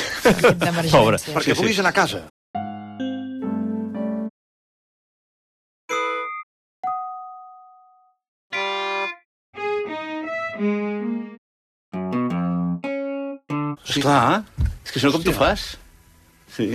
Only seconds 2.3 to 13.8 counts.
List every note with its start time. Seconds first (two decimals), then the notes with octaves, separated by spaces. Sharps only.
2.55 G#2 F5 F#5
3.00 C4
3.42 G2 A3 A4
3.94 G3 A3 C#4 D5
5.89 E4 A4 B4 D#6 C7 D7
6.84 F#5 D#6
8.53 G3 F4 B6 D7
9.56 G#4
9.88 D#4
10.27 E5
10.58 G#3
11.01 A#3
11.93 F#2
12.12 B2
12.30 F2
12.84 C#4
13.50 D3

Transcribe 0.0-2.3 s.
d'emergència. Pobre. Perquè puguis anar a casa.